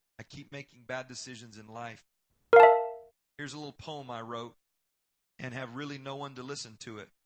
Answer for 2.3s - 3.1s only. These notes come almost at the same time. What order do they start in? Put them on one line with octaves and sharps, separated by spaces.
A#4 F5 A5 E5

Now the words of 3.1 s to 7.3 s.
Here's a little poem I wrote and have really no one to listen to it.